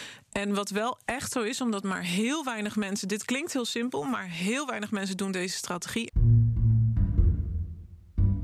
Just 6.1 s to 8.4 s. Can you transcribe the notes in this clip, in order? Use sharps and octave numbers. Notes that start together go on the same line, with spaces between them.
A#2
A2
G2
F#2
E2
G2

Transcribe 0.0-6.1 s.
En wat wel echt zo is, omdat maar heel weinig mensen. Dit klinkt heel simpel, maar heel weinig mensen doen deze strategie.